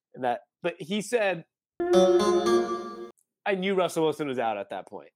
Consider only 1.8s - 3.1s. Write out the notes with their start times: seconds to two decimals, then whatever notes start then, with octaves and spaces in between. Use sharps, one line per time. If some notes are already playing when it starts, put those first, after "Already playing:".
Already playing: F4
1.93 F#3
2.20 G#3
2.46 A#3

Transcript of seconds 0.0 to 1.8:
and that but he said